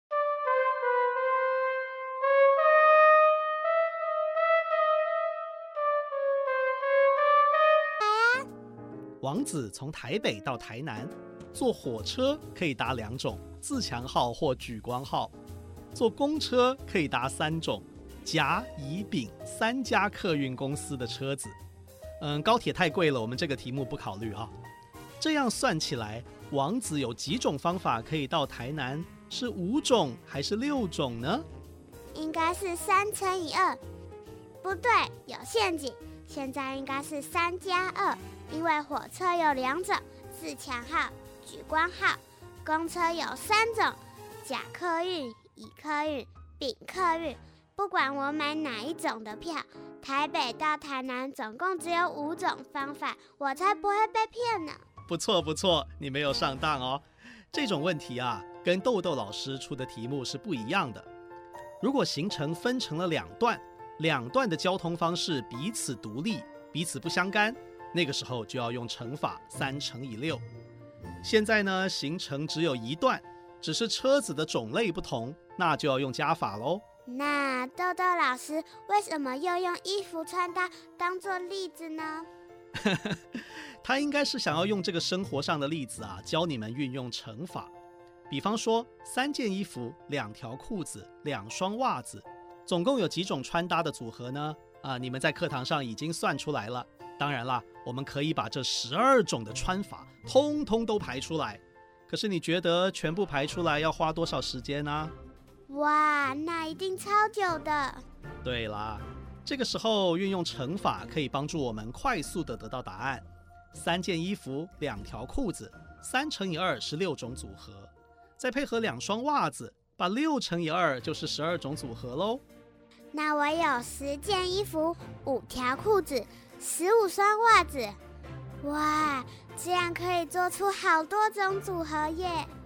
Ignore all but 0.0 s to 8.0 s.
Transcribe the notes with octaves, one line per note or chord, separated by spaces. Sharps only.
D5
C5
B4
C5
C#5
D#5
E5
D#5
E5
D#5
E5
D5
C#5
C5
C#5
D5
D#5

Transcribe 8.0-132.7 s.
来呀！王子从台北到台南，坐火车可以搭两种，自强号或莒光号；坐公车可以搭三种，甲、乙、丙三家客运公司的车子。嗯，高铁太贵了，我们这个题目不考虑啊。这样算起来，王子有几种方法可以到台南？是五种还是六种呢？应该是三乘以二。不对，有陷阱。现在应该是三加二。因为火车有两种，自强号、莒光号；公车有三种，甲客运、乙客运、丙客运。不管我买哪一种的票，台北到台南总共只有五种方法，我才不会被骗呢。不错不错，你没有上当哦。这种问题啊，跟豆豆老师出的题目是不一样的。如果行程分成了两段，两段的交通方式彼此独立，彼此不相干。那个时候就要用乘法三乘以六。现在呢，行程只有一段，只是车子的种类不同，那就要用加法喽。那豆豆老师为什么又用衣服穿搭当做例子呢？他应该是想要用这个生活上的例子啊，教你们运用乘法。比方说，三件衣服、两条裤子、两双袜子，总共有几种穿搭的组合呢？啊，你们在课堂上已经算出来了。当然啦，我们可以把这十二种的穿法通通都排出来。可是你觉得全部排出来要花多少时间呢？哇，那一定超久的。对啦，这个时候运用乘法可以帮助我们快速地得到答案。三件衣服，两条裤子，三乘以二是六种组合，再配合两双袜子，把六乘以二就是十二种组合喽。那我有十件衣服，五条裤子。十五双袜子，哇，这样可以做出好多种组合耶！